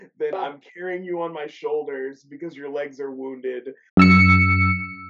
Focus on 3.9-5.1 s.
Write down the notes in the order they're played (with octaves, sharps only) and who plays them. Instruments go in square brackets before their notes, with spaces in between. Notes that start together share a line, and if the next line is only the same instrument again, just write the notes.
[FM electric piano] F#2 E6 C#7